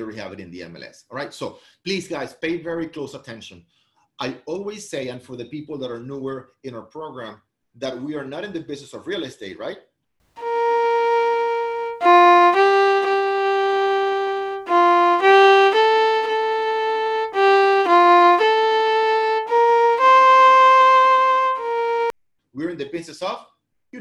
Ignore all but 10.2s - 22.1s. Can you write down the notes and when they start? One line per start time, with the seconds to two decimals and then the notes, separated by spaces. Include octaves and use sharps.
10.43 A#4
12.02 F4
12.55 G4
13.08 G4
14.68 F4
15.21 G4
15.75 A4
16.28 A4
17.35 G4
17.88 F4
18.41 A4
19.48 A#4
20.01 C5
21.61 A#4